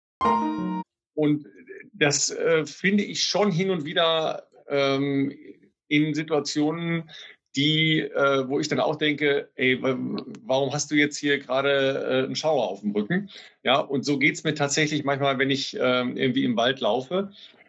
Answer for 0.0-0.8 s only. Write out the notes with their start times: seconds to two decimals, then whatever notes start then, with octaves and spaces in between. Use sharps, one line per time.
0.21 C6
0.25 A3 A#4 A#5
0.42 D#4
0.58 F#3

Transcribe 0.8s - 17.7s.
und das äh, finde ich schon hin und wieder ähm, in Situationen, die, äh, wo ich dann auch denke, ey, warum hast du jetzt hier gerade äh, einen Schauer auf dem Rücken? Ja, und so geht's mir tatsächlich manchmal, wenn ich ähm, irgendwie im Wald laufe